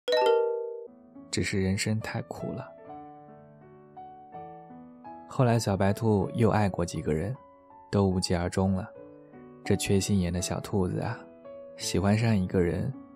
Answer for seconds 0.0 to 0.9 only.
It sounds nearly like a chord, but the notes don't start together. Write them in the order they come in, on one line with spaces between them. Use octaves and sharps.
B4 D#5 A5 G4 A#4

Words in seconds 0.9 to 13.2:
只是人生太苦了。”后来，小白兔又爱过几个人，都无疾而终了。这缺心眼的小兔子啊，喜欢上一个人，